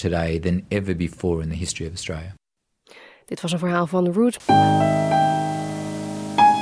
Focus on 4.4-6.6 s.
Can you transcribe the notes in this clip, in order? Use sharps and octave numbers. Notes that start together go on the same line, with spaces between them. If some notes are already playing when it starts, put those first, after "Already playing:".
G#1 G#2 D#3 G5
E5
G5
G#5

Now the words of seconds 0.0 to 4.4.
today than ever before in the history of Australia. Dit was een verhaal van Ruth